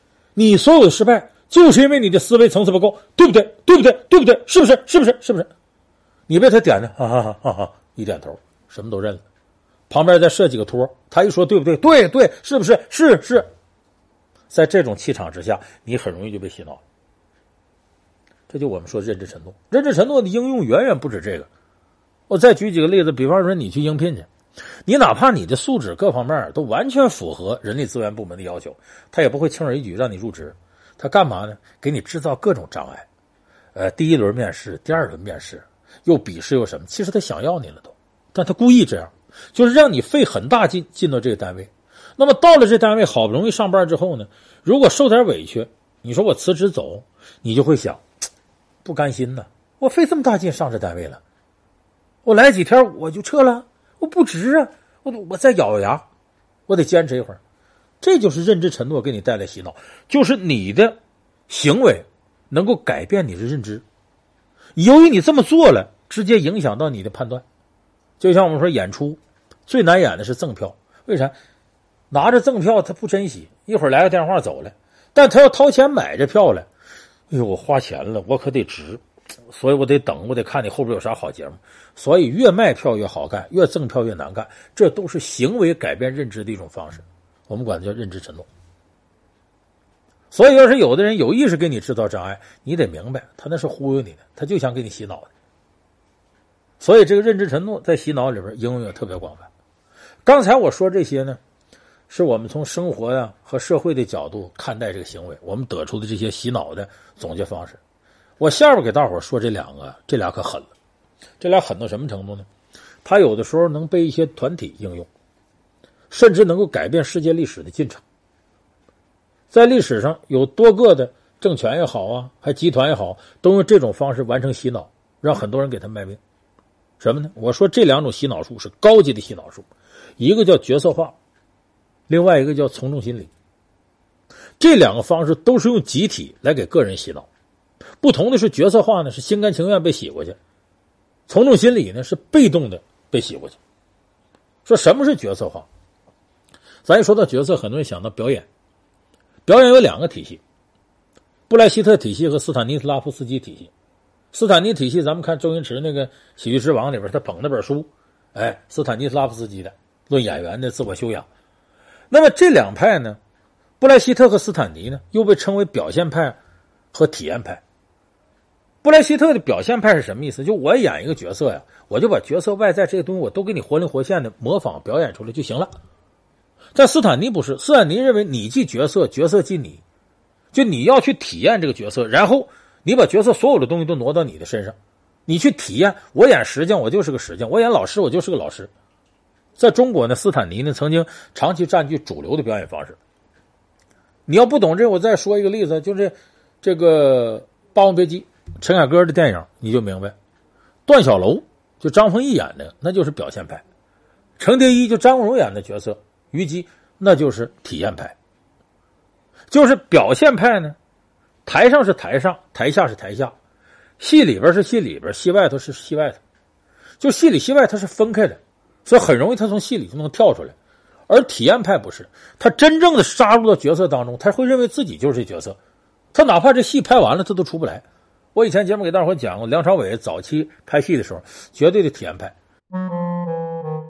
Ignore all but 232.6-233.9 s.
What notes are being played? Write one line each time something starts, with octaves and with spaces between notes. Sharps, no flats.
F#3
F3
E3
D#3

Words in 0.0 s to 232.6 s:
你所有的失败，就是因为你的思维层次不够，对不对？对不对？对不对？是不是？是不是？是不是？你被他点的，哈哈哈哈哈！一点头，什么都认了。旁边再设几个托，他一说对不对？对对，是不是？是是。在这种气场之下，你很容易就被洗脑。这就我们说认知承诺，认知承诺的应用远远不止这个。我再举几个例子，比方说你去应聘去，你哪怕你的素质各方面都完全符合人力资源部门的要求，他也不会轻而易举让你入职。他干嘛呢？给你制造各种障碍。呃，第一轮面试，第二轮面试，又笔试又什么？其实他想要你了都，但他故意这样，就是让你费很大劲进到这个单位。那么到了这单位，好不容易上班之后呢，如果受点委屈，你说我辞职走，你就会想。不甘心呢，我费这么大劲上这单位了，我来几天我就撤了，我不值啊，我我再咬咬牙，我得坚持一会儿。这就是认知承诺给你带来洗脑，就是你的行为能够改变你的认知。由于你这么做了，直接影响到你的判断。就像我们说演出，最难演的是赠票，为啥？拿着赠票他不珍惜，一会儿来个电话走了，但他要掏钱买这票了，哎呦，我花钱了，我可得值，所以我得等，我得看你后边有啥好节目。所以越卖票越好干，越赠票越难干，这都是行为改变认知的一种方式。我们管它叫认知承诺。所以，要是有的人有意识给你制造障碍，你得明白，他那是忽悠你的，他就想给你洗脑的。所以，这个认知承诺在洗脑里边应用也特别广泛。刚才我说这些呢，是我们从生活呀和社会的角度看待这个行为，我们得出的这些洗脑的总结方式。我下边给大伙说这两个，这俩可狠了。这俩狠到什么程度呢？他有的时候能被一些团体应用，甚至能够改变世界历史的进程。在历史上有多个的政权也好啊，还集团也好，都用这种方式完成洗脑，让很多人给他卖命。什么呢？我说这两种洗脑术是高级的洗脑术，一个叫角色化，另外一个叫从众心理。这两个方式都是用集体来给个人洗脑，不同的是角色化呢是心甘情愿被洗过去，从众心理呢是被动的被洗过去。说什么是角色化？咱一说到角色，很多人想到表演。表演有两个体系，布莱希特体系和斯坦尼斯拉夫斯基体系。斯坦尼体系，咱们看周星驰那个《喜剧之王》里边，他捧那本书，哎，斯坦尼斯拉夫斯基的论演员的自我修养。那么这两派呢，布莱希特和斯坦尼呢，又被称为表现派和体验派。布莱希特的表现派是什么意思？就我演一个角色呀，我就把角色外在这些东西我都给你活灵活现的模仿表演出来就行了。但斯坦尼不是，斯坦尼认为你即角色，角色即你，就你要去体验这个角色，然后你把角色所有的东西都挪到你的身上，你去体验。我演石匠，我就是个石匠；我演老师，我就是个老师。在中国呢，斯坦尼呢曾经长期占据主流的表演方式。你要不懂这，我再说一个例子，就是这个《霸王别姬》，陈凯歌的电影，你就明白。段小楼就张丰毅演的，那就是表现派；程蝶衣就张国荣演的角色。虞姬那就是体验派，就是表现派呢。台上是台上，台下是台下，戏里边是戏里边，戏外头是戏外头。就戏里戏外它是分开的，所以很容易他从戏里就能跳出来。而体验派不是，他真正的杀入到角色当中，他会认为自己就是这角色。他哪怕这戏拍完了，他都出不来。我以前节目给大伙讲过，梁朝伟早期拍戏的时候，绝对的体验派。